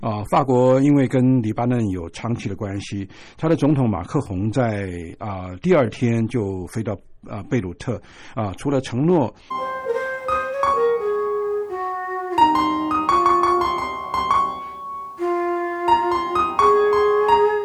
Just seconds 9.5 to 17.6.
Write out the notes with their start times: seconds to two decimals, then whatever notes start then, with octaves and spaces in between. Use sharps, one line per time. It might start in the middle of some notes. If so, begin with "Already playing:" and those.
Already playing: C6
9.59 C5
9.87 A#4
9.93 C5
10.28 C5 D#6
10.51 C#5
10.63 C#6
10.75 A#4
10.99 G#4
11.68 F#4
12.30 F4
12.38 D#4 A#5
12.55 C6
12.91 D#6
13.08 F4 C#6
13.26 C#6
13.43 C#6
13.61 C6
13.78 C6
14.14 C6
14.31 C#6
15.18 F4
15.88 A#5
16.11 C6
16.35 D#6
16.58 G#4 C#6
16.93 C6
17.28 A#5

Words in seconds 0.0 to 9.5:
啊，法国因为跟黎巴嫩有长期的关系，他的总统马克宏在啊第二天就飞到啊贝鲁特啊，除了承诺